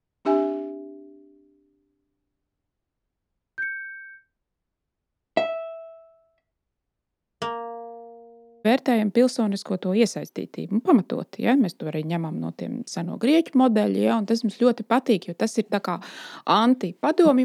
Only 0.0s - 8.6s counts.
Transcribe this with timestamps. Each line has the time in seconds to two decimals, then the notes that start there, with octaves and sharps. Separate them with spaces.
0.25 C4 D4 G4 E5 G#5
3.58 G6 C#7
5.37 E5
7.42 A#3